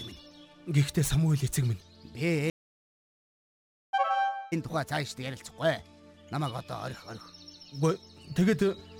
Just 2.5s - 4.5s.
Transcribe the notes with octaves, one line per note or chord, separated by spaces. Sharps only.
G5
C#5
E5
G5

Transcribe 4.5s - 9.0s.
энэ тухай цаашд ярилцахгүй. Намайг одоо орих орих. Үгүй тэгэд